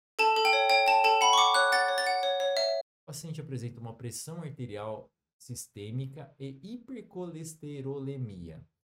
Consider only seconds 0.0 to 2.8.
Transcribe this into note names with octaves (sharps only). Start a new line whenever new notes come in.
A4 A5
A4
G5
C#5
C#5 G5
G5 A5
A4 A5
F#5 B5
C#6
F#5 D6
C#5 F#6
F#5 A6
C#5
A6
F#5
C#5
C#5
E5